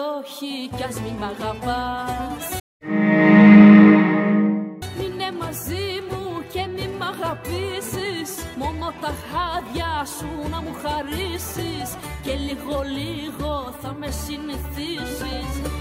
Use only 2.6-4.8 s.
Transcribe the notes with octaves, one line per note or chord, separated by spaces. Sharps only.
D#3 F#3 G#3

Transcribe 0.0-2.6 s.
όχι, κι ας μην μ' αγαπάς.